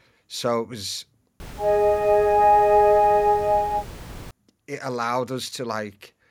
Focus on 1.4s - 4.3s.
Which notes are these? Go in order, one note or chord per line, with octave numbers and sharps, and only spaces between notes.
G#4 D#5 G#5